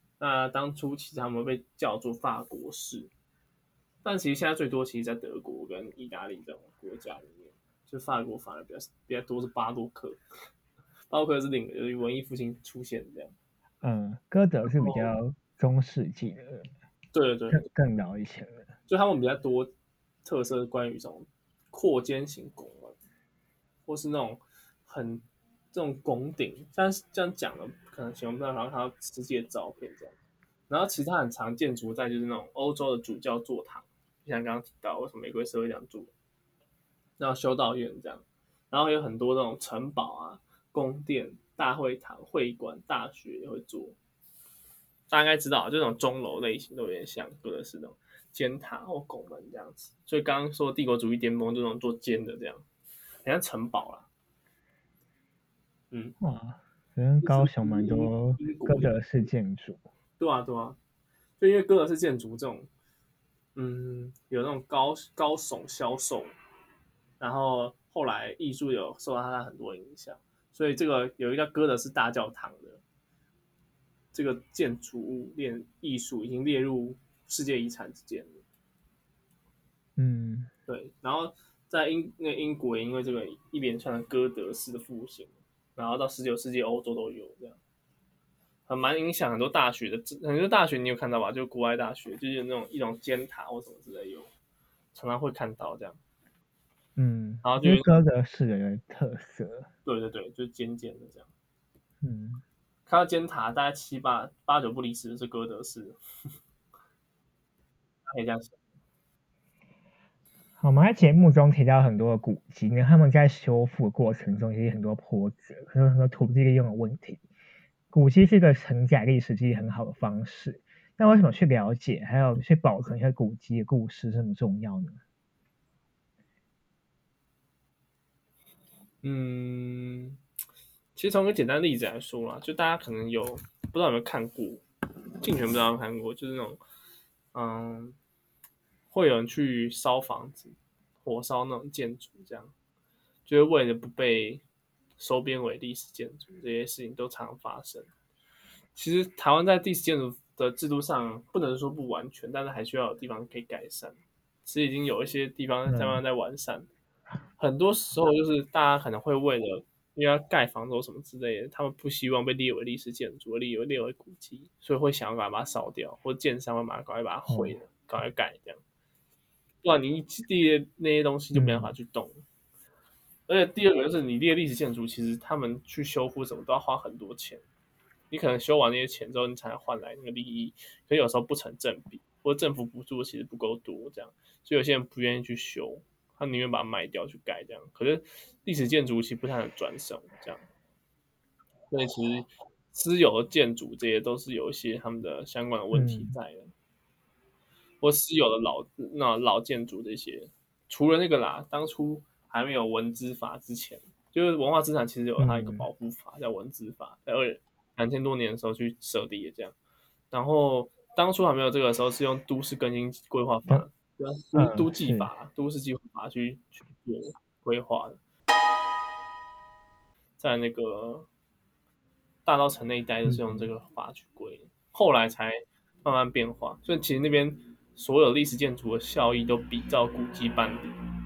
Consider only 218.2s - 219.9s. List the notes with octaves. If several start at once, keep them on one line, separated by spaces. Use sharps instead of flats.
D#5 G#5 B5 D#6